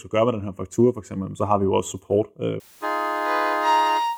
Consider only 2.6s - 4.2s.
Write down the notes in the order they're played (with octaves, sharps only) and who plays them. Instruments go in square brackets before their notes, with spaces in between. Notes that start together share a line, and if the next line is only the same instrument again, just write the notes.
[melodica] D#4 F4 G#4
[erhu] B4
A#5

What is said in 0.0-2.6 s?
skal gøre med den her faktura for eksempel, så har vi jo også support, øh,